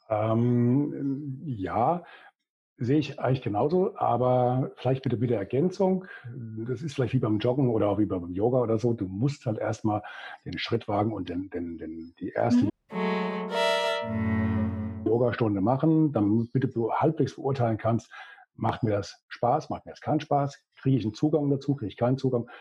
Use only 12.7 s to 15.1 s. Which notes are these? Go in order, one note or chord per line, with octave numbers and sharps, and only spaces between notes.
F#3 G#3 A3
A#4 D5 E5
F#2 A2